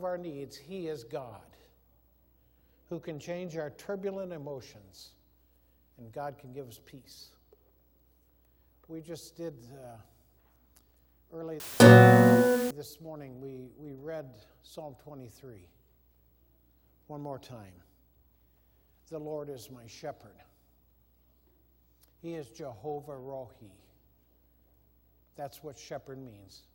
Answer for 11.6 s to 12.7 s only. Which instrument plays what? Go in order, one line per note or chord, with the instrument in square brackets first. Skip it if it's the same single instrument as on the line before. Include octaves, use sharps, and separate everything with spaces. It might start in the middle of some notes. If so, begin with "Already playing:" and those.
[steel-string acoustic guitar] A#2 F#3 B3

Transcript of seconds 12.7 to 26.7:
this morning, we, we read Psalm 23 one more time. The Lord is my shepherd. He is Jehovah Rohi. That's what shepherd means.